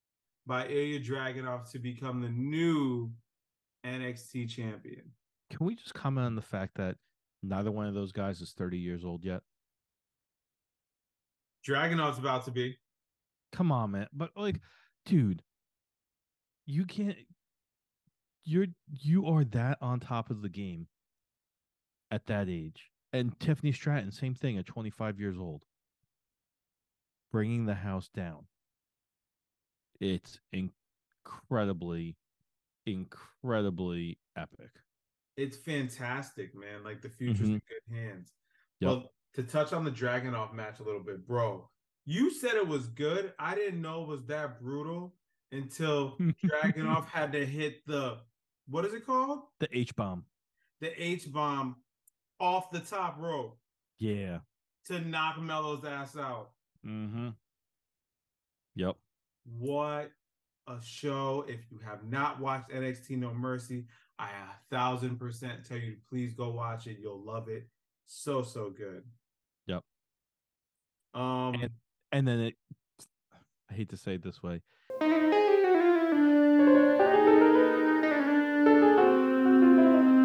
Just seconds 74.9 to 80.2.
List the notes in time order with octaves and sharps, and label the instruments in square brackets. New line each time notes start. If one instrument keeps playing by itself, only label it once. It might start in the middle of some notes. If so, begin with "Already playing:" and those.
Already playing: [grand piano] C5
[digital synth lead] D#4
E4
D#4
G#4
G4
F#4
E4
F4
E4
[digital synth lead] D4 [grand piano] D5
[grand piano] C#5
C5
C#5
G4
[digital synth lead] D#4
[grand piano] G#4
A4
A#4
B4
[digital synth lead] D#4
D4
C#4
D4
[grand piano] A4
G#4
[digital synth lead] C4 [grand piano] F#4
[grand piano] F#4
F4
E4
D#4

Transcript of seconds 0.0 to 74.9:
by Ilja Dragunov to become the new NXT champion. Can we just comment on the fact that neither one of those guys is 30 years old yet? Dragunov's about to be. Come on, man. But like, dude, you can't you're you are that on top of the game at that age. And Tiffany Stratton, same thing at 25 years old. Bringing the house down. It's incredibly incredibly epic. It's fantastic, man. Like the future's mm-hmm. in good hands. Yep. Well, to touch on the Dragunov match a little bit, bro. You said it was good. I didn't know it was that brutal until Dragunov had to hit the what is it called? The H bomb. The H bomb off the top rope Yeah. to knock Melo's ass out. Mm-hmm. Yep. What a show. If you have not watched NXT No Mercy, I a thousand percent tell you to please go watch it. You'll love it. So, so good. Yep. Um And- And then it I hate to say it this way,